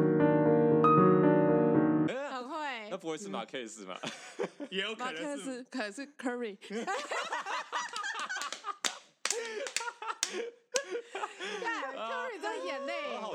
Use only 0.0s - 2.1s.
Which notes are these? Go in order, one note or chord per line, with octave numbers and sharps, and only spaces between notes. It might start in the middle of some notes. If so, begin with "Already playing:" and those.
Already playing: D#3 F#3 A#3 D4
D4
A#3
D#3
D#6
F#3
D4
A#3
D#3